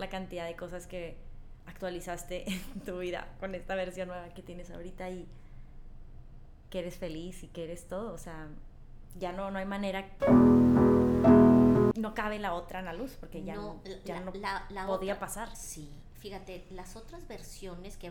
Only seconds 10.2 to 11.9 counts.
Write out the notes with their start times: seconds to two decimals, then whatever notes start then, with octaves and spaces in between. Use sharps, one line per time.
10.22 C#5
10.27 E2 B2 G#3 B3 D5
10.75 E2 B2 G#3 B3
11.24 E2 B2 G#3 B3 E5
11.75 B2 G#3